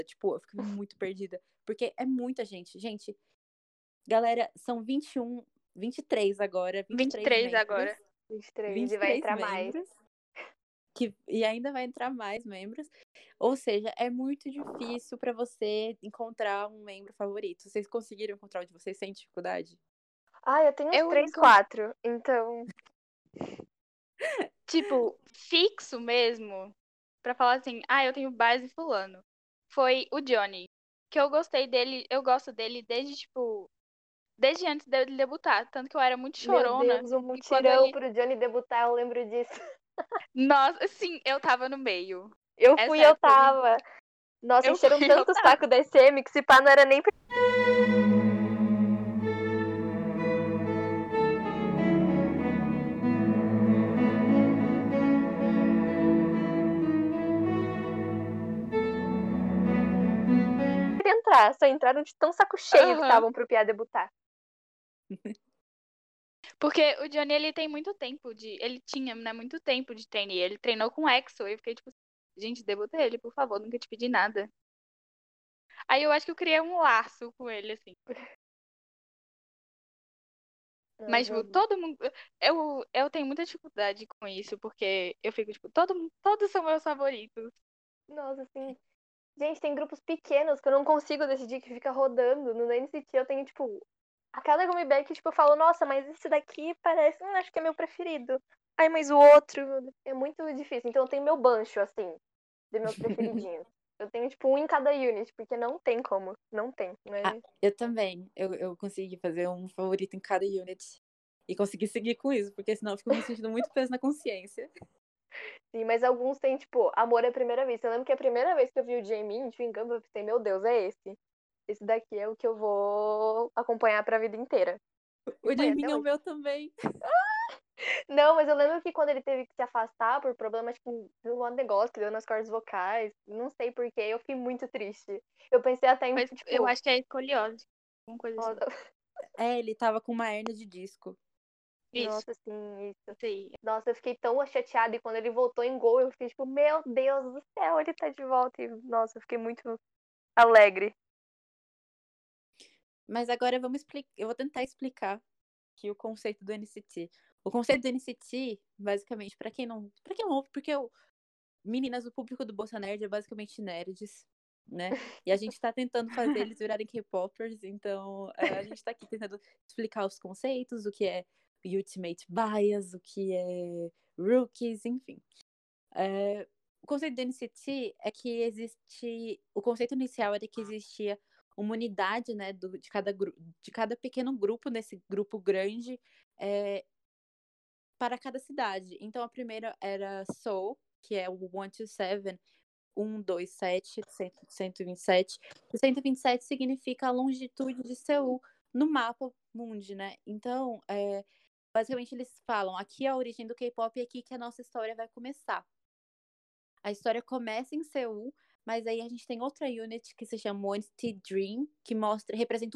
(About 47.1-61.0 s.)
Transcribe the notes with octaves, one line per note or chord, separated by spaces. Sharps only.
A2 G#3 B4
G#2 E3 A3 A4
B4
A4
E2 D#3 F#3 A3 A4
G#4
E4
C#4
B3
B3
A2 E3 G#3 B3
A3
B3
C#4
B3
F#2 E3 A3 C#4
C#4
E4
E4
G#2 E3 A3 D#4
E4
F#4
E2 B2 F#3 A3 A4
B3
A3
B3
A2 F#3 A3 C#4